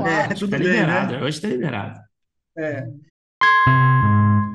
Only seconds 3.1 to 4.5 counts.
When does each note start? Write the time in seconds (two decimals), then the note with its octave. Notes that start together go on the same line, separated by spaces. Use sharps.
3.41 C6 G#6
3.67 C3
4.03 G#2